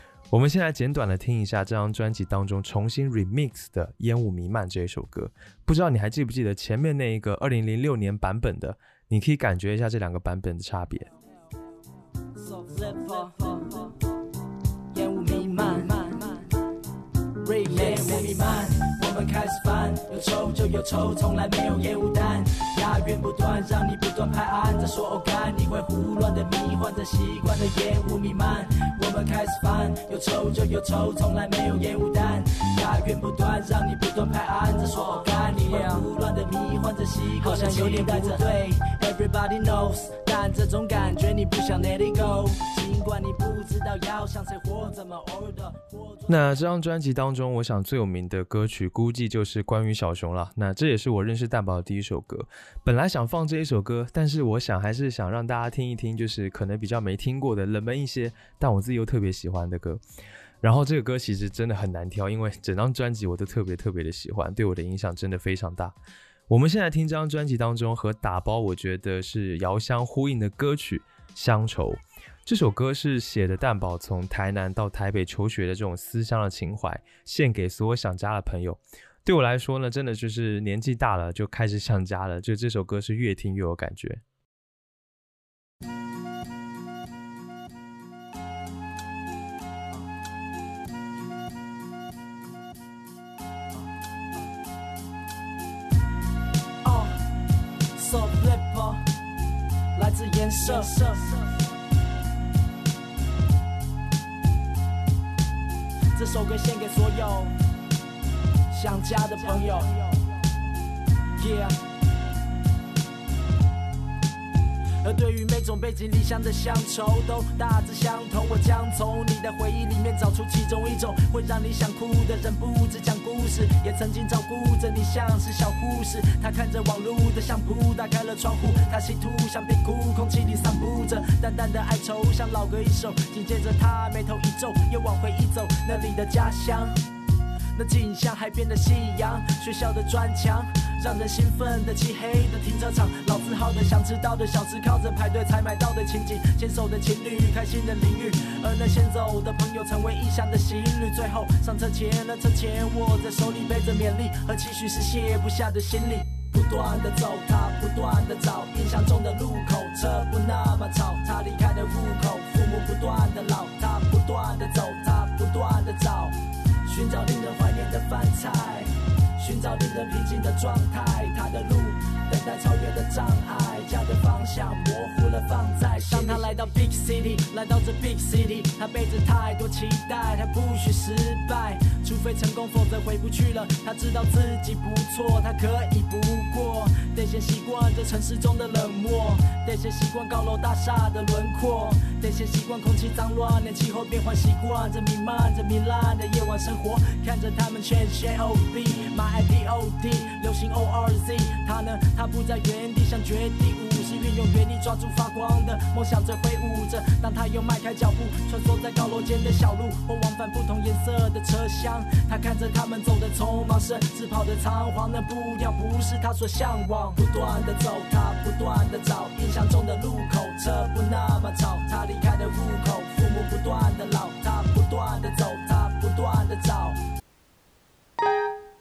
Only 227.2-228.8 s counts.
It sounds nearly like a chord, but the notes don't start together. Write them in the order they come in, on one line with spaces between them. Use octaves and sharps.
A#5 G#4 G5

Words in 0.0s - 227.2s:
我们先来简短的听一下这张专辑当中重新 remix 的《烟雾弥漫》这一首歌，不知道你还记不记得前面那一个二零零六年版本的？你可以感觉一下这两个版本的差别。烟雾弥漫烟雾弥漫，们开始烦，有抽就有抽，从来没有烟雾弹。押韵不断，让你不断拍案，再说偶干，你会胡乱的迷幻着习惯的烟雾弥漫。我们开始烦，有抽就有抽，从来没有烟雾弹。押韵不断，让你不断拍案，再说偶干，你会胡乱的迷幻着习惯的有点不对。Everybody knows，但这种感觉你不想 let it go，你不知道要向谁或怎么 order。那这张专辑当中，我想最有名的歌曲估计就是关于小熊了。那这也是我认识蛋宝的第一首歌。本来想放这一首歌，但是我想还是想让大家听一听，就是可能比较没听过的冷门一些，但我自己又特别喜欢的歌。然后这个歌其实真的很难挑，因为整张专辑我都特别特别的喜欢，对我的影响真的非常大。我们现在听这张专辑当中和打包，我觉得是遥相呼应的歌曲《乡愁》。这首歌是写的蛋宝从台南到台北求学的这种思乡的情怀，献给所有想家的朋友。对我来说呢，真的就是年纪大了就开始想家了。就这首歌是越听越有感觉。哦，Soft Flipper，来自颜色。这首歌献给所有想家的朋友，Yeah。而对于每种背井离乡的乡愁，都大致相同。我将从你的回忆里面找出其中一种，会让你想哭的人不止讲故事，也曾经照顾着你，像是小护士。他看着网路的相簿，打开了窗户，他企图想闭哭，空气里散布着淡淡的哀愁，像老歌一首。紧接着他眉头一皱，又往回一走，那里的家乡。那景象，海边的夕阳，学校的砖墙，让人兴奋的漆黑的停车场，老字号的想知道的小吃，靠着排队才买到的情景，牵手的情侣，开心的淋浴，而那先走的朋友成为异乡的行旅，最后上车前，那车前握在手里背着勉励和期许是卸不下的行李，不断的走，他不断的找，印象中的路口，车不那么吵，他离开的路口，父母不断的老，他不断的走，他不断的找。寻找令人怀念的饭菜，寻找令人平静的状态。他的路，等待超越的障碍，家的方向模糊了，放在当他来到 big city，来到这 big city，他背着太多期待，他不许失 败，除非成功，否则回不去了。他知道自己不错，他可以不过，得先习惯这城市中的冷漠，得先习惯高楼大厦的轮廓，得先习惯空气脏乱，连气候变换，习惯这弥漫着糜烂的夜晚生活。看着他们全写 O B My I D O D 流行 O R Z，他呢？他不在原地，像绝地武士，运用原力抓住发光的梦想着挥舞着。当他又迈开脚步，穿梭在高楼间的小路，或往返不同颜色的车厢。他看着他们走的匆忙，甚至跑的仓皇，那步调不是他所向往。不断的走，他不断的找，印象中的路口，车不那么吵。他离开的路口，父母不断的老，他不断的走，他不断的找，